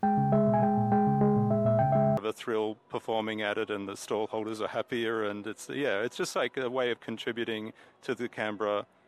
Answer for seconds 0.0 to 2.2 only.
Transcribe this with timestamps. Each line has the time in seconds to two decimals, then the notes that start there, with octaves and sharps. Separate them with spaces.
0.03 G#3 G5
0.17 C#3
0.32 G#3 E5
0.48 B2
0.54 G#5
0.62 G#3 G5
0.78 A#2
0.92 G#3 G5
1.07 C#3
1.21 G#3
1.36 A#2
1.51 G#3 E5
1.66 A#2 E5
1.79 C#3 G5
1.92 G#3 E5